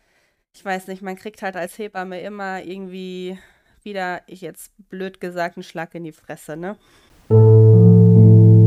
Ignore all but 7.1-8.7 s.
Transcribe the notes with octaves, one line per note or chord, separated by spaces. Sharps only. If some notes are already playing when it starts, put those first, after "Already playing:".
A2 A4
F3
A2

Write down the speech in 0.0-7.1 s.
ich weiß nicht, man kriegt halt als Hebamme immer irgendwie wieder, ich jetzt blöd gesagt, einen Schlag in die Fresse, ne?